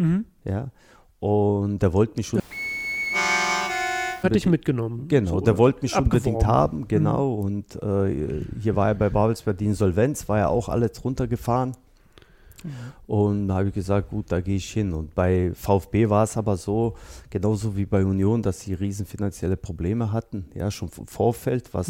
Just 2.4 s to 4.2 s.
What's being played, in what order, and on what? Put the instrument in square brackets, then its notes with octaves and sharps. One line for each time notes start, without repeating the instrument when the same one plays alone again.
[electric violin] C#7
[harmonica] F3 G3 F#4
F4 F#4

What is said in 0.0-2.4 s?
Mhm. Ja. Und der wollte mich schon.